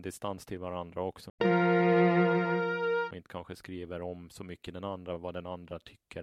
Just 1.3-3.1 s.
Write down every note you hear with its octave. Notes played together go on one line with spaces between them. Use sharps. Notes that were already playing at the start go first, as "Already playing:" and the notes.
F3 A#4